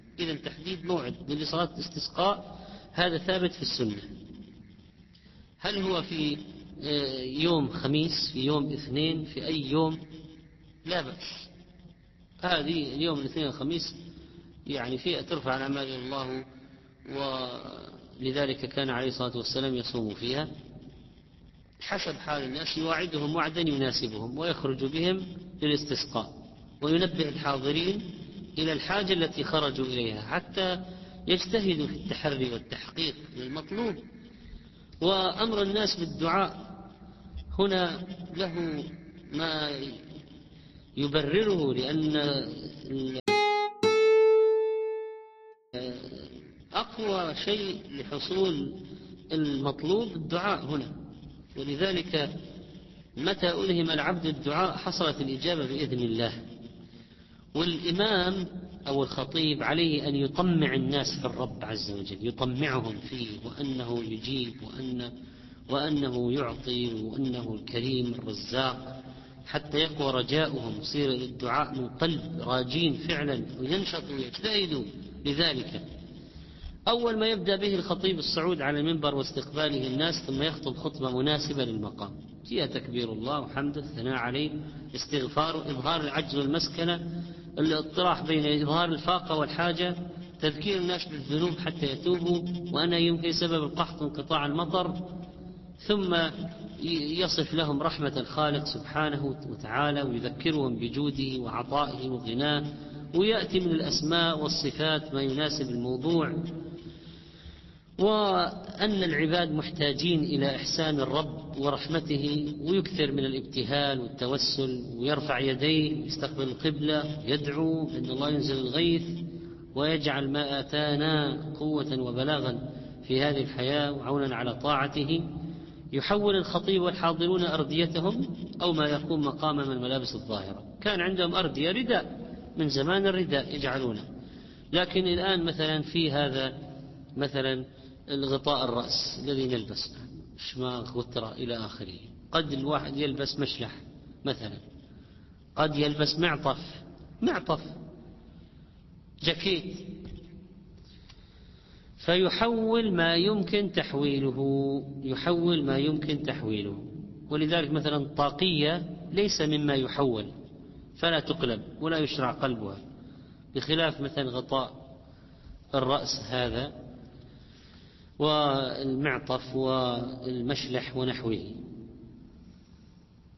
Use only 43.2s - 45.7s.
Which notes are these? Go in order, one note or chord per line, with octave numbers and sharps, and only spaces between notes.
G#4
A4